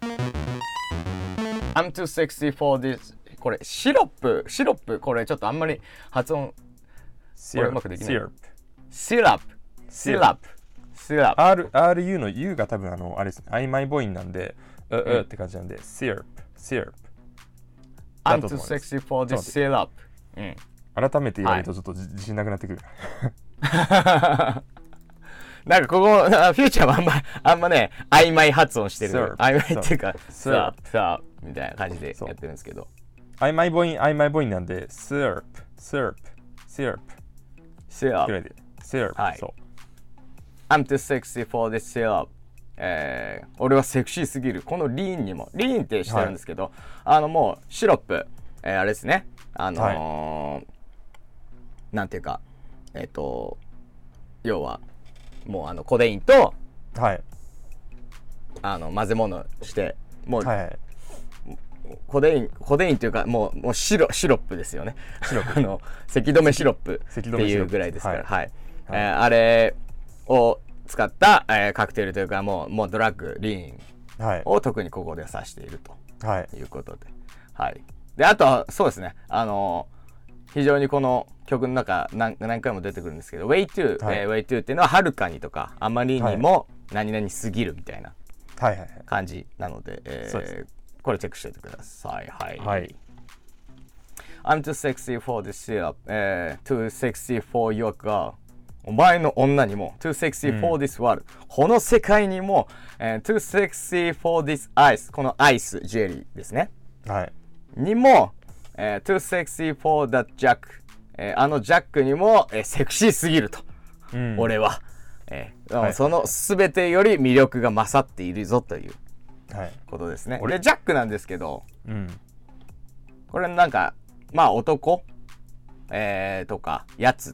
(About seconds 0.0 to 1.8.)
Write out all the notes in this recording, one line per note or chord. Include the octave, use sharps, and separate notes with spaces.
A#3
B2
D2
B2
A#5
B5
E2
F#2
A3
B1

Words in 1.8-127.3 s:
I'm too sexy for this. これ、シロップ、シロップ、これちょっとあんまり発音、これうまくできない。Syrup シラップ、シラップ、シラップ。R RU の U が多分あのあれですね。曖昧母音なんで ううって感じなんで Syrup Syrup I'm だと too 思います。sexy for this ち syrup. うん。改めて言われるとちょっと自自信なくなってくる。なんかここ、あフューチャーはあんま、あんまね、曖昧発音してる。曖昧っていうか、ラップ、シラップ。みたいな感じでやってるんですけど。曖昧母音曖昧母音なんで Syrup Syrup Syrup シラップぐらい。で Syrup はいそう I'm too sexy for this syrup. えー、俺はセクシーすぎる。このリーンにも、リーンってしてるんですけど、あのもう、シロップ、えーあれですね。あのーなんていうか、えっ、と、要は、もうあの、コデインと、はいあの、混ぜ物して、もう、はいはいコデイン、コデインというか、もう、もうシロ、シロップですよね。シロップ。あの、咳止めシロップっていうぐらいですから、はいはい。えーあれを使った、えーカクテルというか、もう、もうドラッグ、リーンはいを特にここでは指しているとはいいうことで。はい。で、あとは、そうですね。あの 非常にこの曲の中何何回も出てくるんですけど、way to、はいえー way to っていうのははるかにとか、あまりにも何々すぎるみたいな はいはいはい感じなので、えーそうですこれチェックしておいてください。はい。はい。I'm too sexy for this syrup、uh, too sexy for your girl. お前の女にも too sexy for this world、この世界にも、えー too sexy for this ice. このアイスジェリーですね。はい。にも、えー too sexy for that jack、えーあのジャックにも、えーセクシーすぎると、うん。俺は、えーはい。その全てより魅力が勝っているぞという。はい。ことですね。でジャックなんですけどうん。これなんかまあ男？えー、とかやつ？